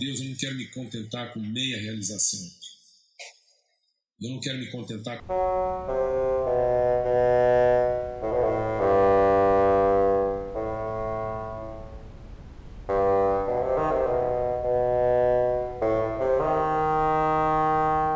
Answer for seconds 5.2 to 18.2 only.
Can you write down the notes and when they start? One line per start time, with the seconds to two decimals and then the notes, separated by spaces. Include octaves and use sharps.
5.29 F#3
5.88 C3
6.46 B2
7.05 B2
8.22 A2
8.32 B2
8.42 A2
8.80 G2
10.55 A2
12.89 G2
13.47 B2
13.62 C3
13.77 D#3
13.91 C3
14.06 B2
14.64 B2
15.81 A2
16.20 C3
16.40 D#3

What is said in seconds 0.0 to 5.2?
Deus, eu não quero me contentar com meia realização. Eu não quero me contentar